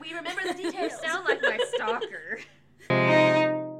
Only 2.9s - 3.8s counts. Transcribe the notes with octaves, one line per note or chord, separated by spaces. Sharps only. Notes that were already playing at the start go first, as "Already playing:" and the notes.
Already playing: C3 F3 G#3
D#4